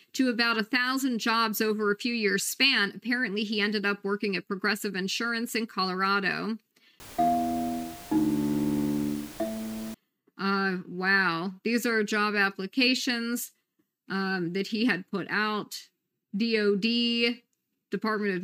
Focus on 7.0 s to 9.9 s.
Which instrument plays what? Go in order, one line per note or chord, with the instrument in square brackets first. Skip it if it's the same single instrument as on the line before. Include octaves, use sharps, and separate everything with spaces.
[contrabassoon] E2 [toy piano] F5
[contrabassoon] D2 [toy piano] D#4
[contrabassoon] A2 [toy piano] E5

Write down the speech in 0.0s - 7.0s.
to about a thousand jobs over a few years span. Apparently, he ended up working at Progressive Insurance in Colorado.